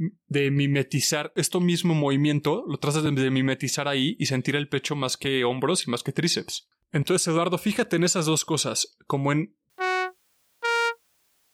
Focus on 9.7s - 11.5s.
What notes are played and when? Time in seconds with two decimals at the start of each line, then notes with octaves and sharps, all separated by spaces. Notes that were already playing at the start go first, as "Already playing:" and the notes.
9.80 F#4
10.64 A#4